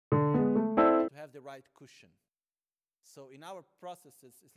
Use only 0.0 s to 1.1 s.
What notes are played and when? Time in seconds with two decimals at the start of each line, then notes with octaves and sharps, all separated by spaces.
0.12 D3
0.34 G#3 B3
0.55 A3
0.77 C4 E4 A4 D5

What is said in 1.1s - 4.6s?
to have the right cushion. So in our processes, it's